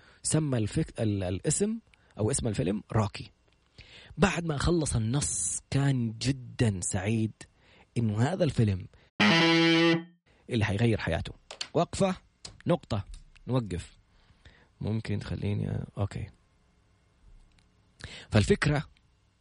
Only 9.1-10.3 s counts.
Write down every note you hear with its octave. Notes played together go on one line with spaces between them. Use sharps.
G#2
E3
E3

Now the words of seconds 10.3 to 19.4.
اللي حيغير حياته. وقفة نقطة نوقف. ممكن تخليني okay. فالفكرة